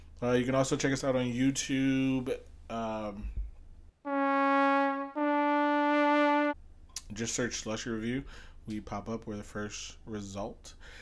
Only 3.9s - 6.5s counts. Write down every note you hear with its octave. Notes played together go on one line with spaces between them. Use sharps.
C#4
D4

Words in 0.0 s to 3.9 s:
Uh, you can also check us out on YouTube. Um,